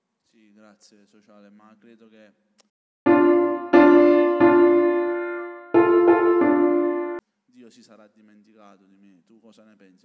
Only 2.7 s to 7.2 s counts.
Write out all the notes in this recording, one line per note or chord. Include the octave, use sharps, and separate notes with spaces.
D4 F4
D4 F4
D4 F4
F4 A4
F4 A4
D4 F4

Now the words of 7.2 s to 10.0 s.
Dio si sarà dimenticato di me. Tu cosa ne pensi?